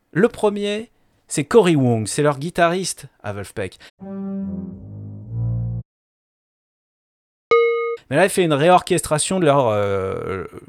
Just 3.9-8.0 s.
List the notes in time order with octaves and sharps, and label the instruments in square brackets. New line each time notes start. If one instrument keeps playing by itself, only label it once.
[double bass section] G3
F2
G#1
A#1
[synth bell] A#4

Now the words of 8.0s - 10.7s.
Mais là, il fait une réorchestration de leur euh,